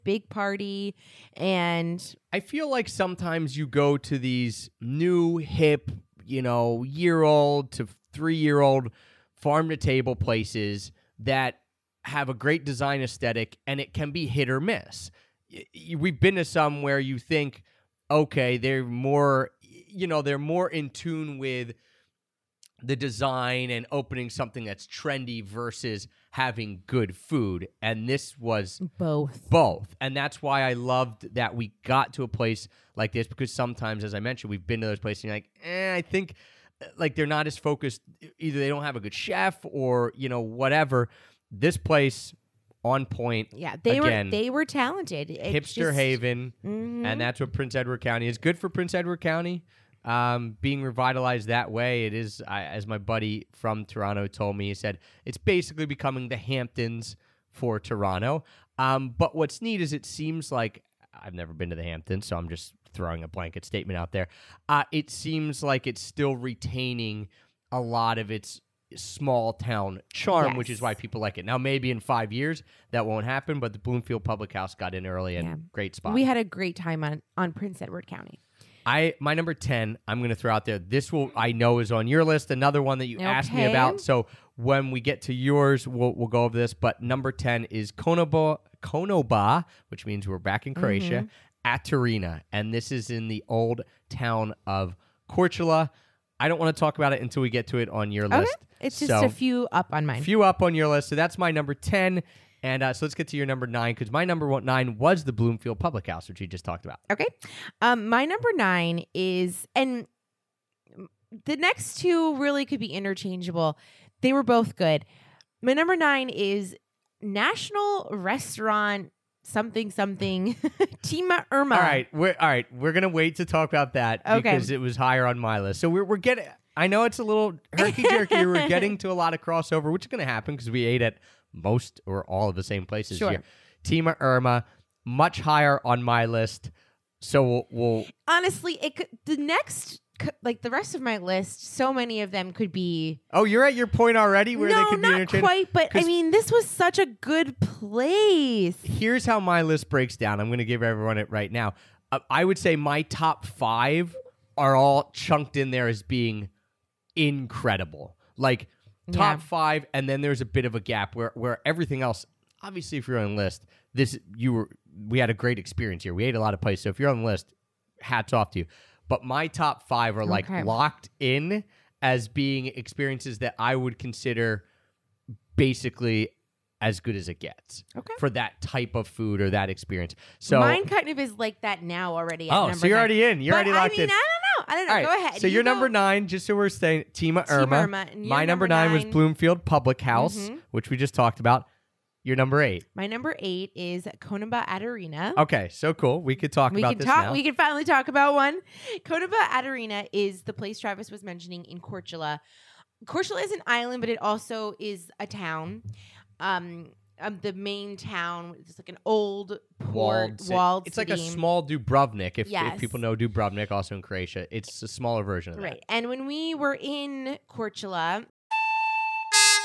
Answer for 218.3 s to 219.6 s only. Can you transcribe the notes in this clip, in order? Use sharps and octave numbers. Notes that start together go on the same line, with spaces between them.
A5
G#4 A5